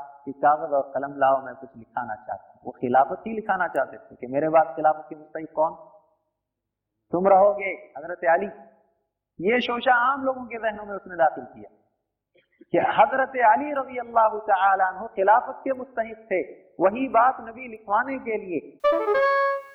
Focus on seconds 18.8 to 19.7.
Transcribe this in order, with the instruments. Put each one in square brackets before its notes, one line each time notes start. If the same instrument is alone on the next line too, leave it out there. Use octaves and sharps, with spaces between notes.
[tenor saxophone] D5
E4
A4
G#4
C#5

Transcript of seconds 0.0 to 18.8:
कि कागज़ और कलम लाओ, मैं कुछ लिखाना चाहता हूँ। वो खिलाफत ही लिखाना चाहते थे कि मेरे बाद खिलाफत के मुस्तक कौन? तुम रहोगे, हज़रत अली। ये शोशा आम लोगों के जहनों में उसने दाखिल किया कि हज़रत अली रज़ी अल्लाह तु खिलाफत के मुस्तक थे। वही बात नबी लिखवाने के लिए,